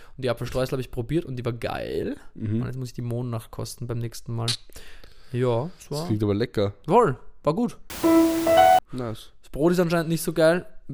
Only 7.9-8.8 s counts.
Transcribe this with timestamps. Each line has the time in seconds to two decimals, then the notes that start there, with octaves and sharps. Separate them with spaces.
8.03 E4
8.47 E5
8.57 F#5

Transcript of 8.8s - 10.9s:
Nice. Das Brot ist anscheinend nicht so geil, Mhm.